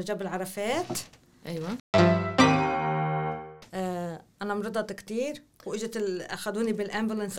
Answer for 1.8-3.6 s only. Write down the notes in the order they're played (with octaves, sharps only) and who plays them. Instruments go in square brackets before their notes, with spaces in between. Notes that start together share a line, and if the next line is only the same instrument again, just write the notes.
[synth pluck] G2 F3 [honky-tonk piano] E5
[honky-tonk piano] D#2 A#4 D#7 [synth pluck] C4 D6 B6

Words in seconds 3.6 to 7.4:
آه أنا مرضت كتير وإجت ال- أخذوني بالأمبولانس